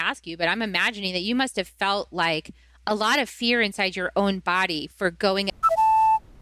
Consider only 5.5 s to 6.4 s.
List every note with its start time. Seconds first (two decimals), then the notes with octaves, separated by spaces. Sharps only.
5.63 E6
5.70 E5
5.77 A5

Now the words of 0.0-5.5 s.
ask you, but I'm imagining that you must have felt like a lot of fear inside your own body for going